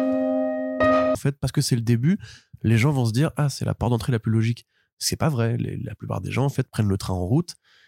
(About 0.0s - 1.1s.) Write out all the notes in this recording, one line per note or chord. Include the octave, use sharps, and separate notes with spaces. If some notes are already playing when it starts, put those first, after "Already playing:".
Already playing: C4 D#5
C4 D#5